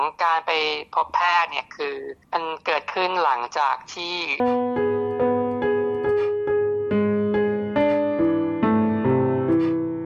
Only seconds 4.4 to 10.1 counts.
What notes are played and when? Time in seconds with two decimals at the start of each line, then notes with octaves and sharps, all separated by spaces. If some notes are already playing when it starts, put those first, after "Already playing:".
Already playing: B3
4.76 G#4
5.20 B3
5.62 G#4
6.04 G#4
6.47 G#4
6.91 G#3
7.34 G#4
7.76 D4
8.19 E3
8.63 A3
9.04 C3
9.48 E3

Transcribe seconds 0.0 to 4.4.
การไปพบแพทย์เนี่ยคือมันเกิดขึ้นหลังจากที่